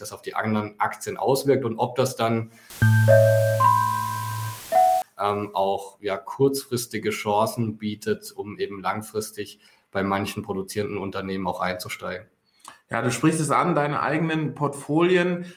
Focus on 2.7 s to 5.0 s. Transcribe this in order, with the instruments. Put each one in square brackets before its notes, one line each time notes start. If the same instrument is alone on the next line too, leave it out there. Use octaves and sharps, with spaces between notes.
[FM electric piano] A2 G6
[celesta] C#5 D#5 E5
B5 C6
E5 F#5